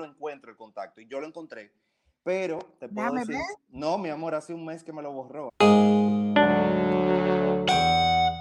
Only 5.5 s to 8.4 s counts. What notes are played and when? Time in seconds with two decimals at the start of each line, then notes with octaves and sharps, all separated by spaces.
5.61 G#2 G#3 A#3 G#4
6.36 D2 F#3 D4
7.69 E2 F#5 G5 C#6